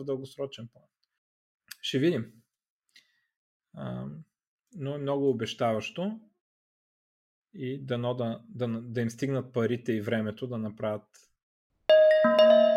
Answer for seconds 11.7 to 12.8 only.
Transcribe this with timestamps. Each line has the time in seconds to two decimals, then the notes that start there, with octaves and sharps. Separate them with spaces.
11.90 D#5
12.11 A#6
12.24 A#3
12.39 D#5
12.50 E5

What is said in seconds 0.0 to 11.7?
в дългосрочен план. Ще видим. А, но е много обещаващо и дано да, да, да им стигнат парите и времето да направят